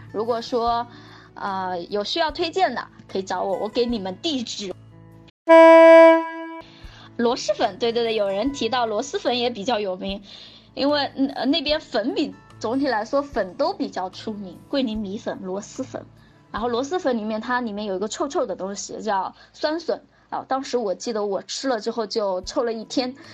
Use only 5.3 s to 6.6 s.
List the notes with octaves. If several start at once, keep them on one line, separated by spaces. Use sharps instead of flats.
E4